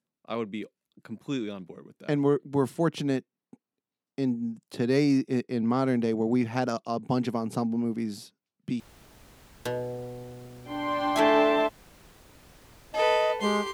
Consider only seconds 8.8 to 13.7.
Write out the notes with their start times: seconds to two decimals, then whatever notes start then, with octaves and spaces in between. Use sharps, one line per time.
9.65 B2
10.68 D4 G5 C6
11.16 A3 E4 E5 G#5 A5
12.94 A4 B4 D#5
13.41 G#3 G4 C6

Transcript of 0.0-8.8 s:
I would be completely on board with that. and we're we're fortunate in today in modern day where we've had a, a bunch of ensemble movies be